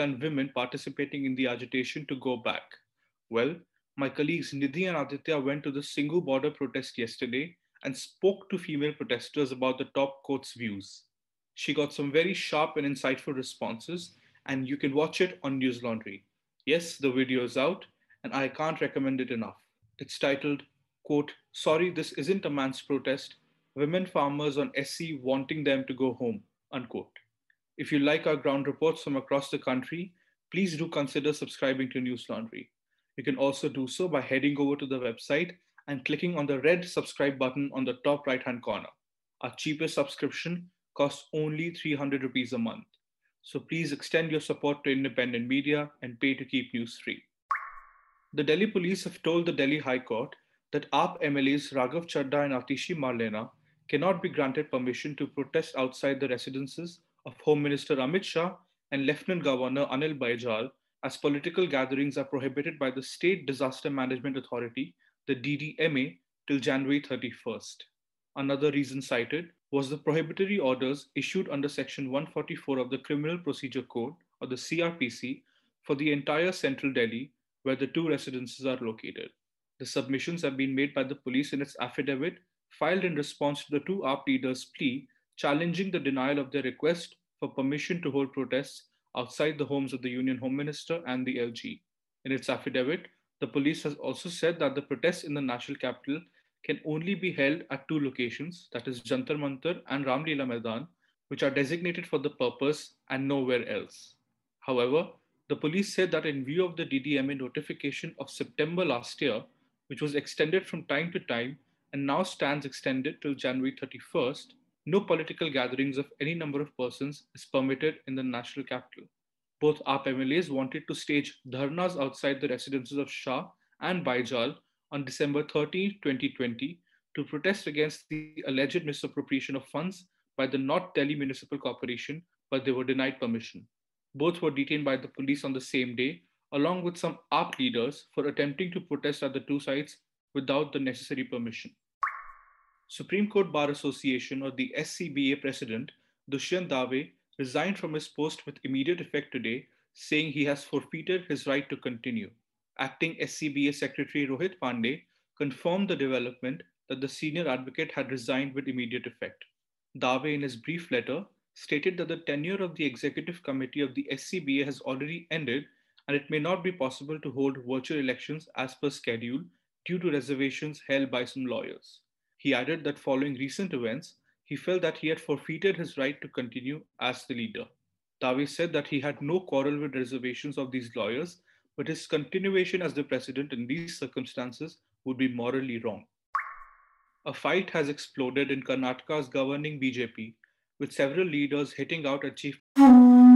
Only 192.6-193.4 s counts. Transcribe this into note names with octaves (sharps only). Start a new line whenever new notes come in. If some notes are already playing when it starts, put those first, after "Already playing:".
C#4
B3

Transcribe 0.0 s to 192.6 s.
and women participating in the agitation to go back. Well, my colleagues Nidhi and Aditya went to the Singhu border protest yesterday and spoke to female protesters about the top court's views. She got some very sharp and insightful responses, and you can watch it on News Laundry. Yes, the video is out, and I can't recommend it enough. It's titled, quote, Sorry, this isn't a man's protest. Women farmers on SC wanting them to go home, unquote. If you like our ground reports from across the country, please do consider subscribing to News Laundry. You can also do so by heading over to the website and clicking on the red subscribe button on the top right hand corner. Our cheapest subscription costs only 300 rupees a month. So please extend your support to independent media and pay to keep news free. The Delhi police have told the Delhi High Court that AAP MLAs Raghav Chadha and Atishi Marlena cannot be granted permission to protest outside the residences of Home Minister Amit Shah and Lieutenant Governor Anil Baijal as political gatherings are prohibited by the State Disaster Management Authority, the DDMA, till January 31st. Another reason cited was the prohibitory orders issued under Section 144 of the Criminal Procedure Code, or the CRPC, for the entire central Delhi, where the two residences are located. The submissions have been made by the police in its affidavit filed in response to the two AAP leaders' plea challenging the denial of their request for permission to hold protests outside the homes of the Union Home Minister and the LG. In its affidavit, the police has also said that the protests in the national capital can only be held at two locations, that is Jantar Mantar and Ramlila Maidan, which are designated for the purpose and nowhere else. However, the police said that in view of the DDMA notification of September last year, which was extended from time to time and now stands extended till January 31st, no political gatherings of any number of persons is permitted in the national capital. Both AAP MLAs wanted to stage dharnas outside the residences of Shah and Baijal on December 13, 2020, to protest against the alleged misappropriation of funds by the North Delhi Municipal Corporation, but they were denied permission. Both were detained by the police on the same day, along with some AAP leaders for attempting to protest at the two sites without the necessary permission. Supreme Court Bar Association or the SCBA president, Dushyant Dave, resigned from his post with immediate effect today, saying he has forfeited his right to continue acting SCBA Secretary Rohit Pandey confirmed the development that the senior advocate had resigned with immediate effect. Dave, in his brief letter, stated that the tenure of the executive committee of the SCBA has already ended and it may not be possible to hold virtual elections as per schedule due to reservations held by some lawyers. He added that following recent events, he felt that he had forfeited his right to continue as the leader. Dave said that he had no quarrel with reservations of these lawyers but his continuation as the president in these circumstances would be morally wrong. A fight has exploded in Karnataka's governing BJP, with several leaders hitting out at Chief